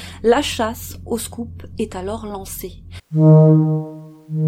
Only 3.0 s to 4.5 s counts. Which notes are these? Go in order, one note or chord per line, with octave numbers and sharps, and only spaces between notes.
D#3
D#3